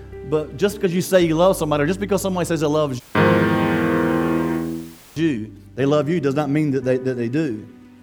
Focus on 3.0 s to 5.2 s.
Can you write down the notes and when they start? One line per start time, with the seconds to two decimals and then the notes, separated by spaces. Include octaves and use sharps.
3.15 E2 G#2 D#3 F3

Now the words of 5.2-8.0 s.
you, they love you, does not mean that they, that they do.